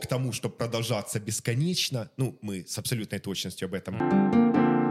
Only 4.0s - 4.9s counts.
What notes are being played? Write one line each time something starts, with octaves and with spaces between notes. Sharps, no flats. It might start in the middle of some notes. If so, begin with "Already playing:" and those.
Already playing: D3 F3 C4
G3
A#3
D3 F3 A#3 C4